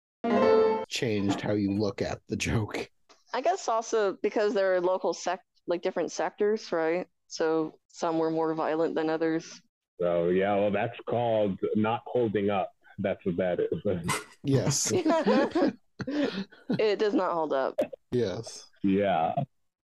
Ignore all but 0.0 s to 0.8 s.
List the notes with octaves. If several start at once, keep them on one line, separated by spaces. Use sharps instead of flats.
A#3
G#3
C5
A4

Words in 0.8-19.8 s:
changed how you look at the joke. I guess also because there are local sect like different sectors, right? So some were more violent than others. So yeah, well, that's called not holding up. That's what that is. Yes. it does not hold up. yes. yeah.